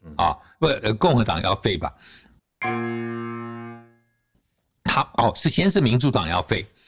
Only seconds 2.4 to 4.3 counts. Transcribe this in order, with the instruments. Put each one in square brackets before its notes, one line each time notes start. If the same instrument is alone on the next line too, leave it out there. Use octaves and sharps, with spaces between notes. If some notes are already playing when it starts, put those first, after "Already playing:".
[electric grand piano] A#2 G#6 C7 [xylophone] F#5 C6 D7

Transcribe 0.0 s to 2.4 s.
啊，不，共和党要废吧？